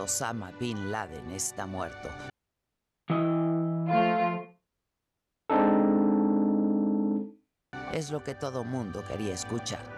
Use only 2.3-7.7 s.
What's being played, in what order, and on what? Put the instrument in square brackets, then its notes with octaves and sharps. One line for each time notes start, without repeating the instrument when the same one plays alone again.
[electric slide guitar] E3 E4 D#5
[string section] F3 A3 F4
[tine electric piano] G#3 C4 D4 D#4 A4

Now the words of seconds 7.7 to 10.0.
Es lo que todo mundo quería escuchar.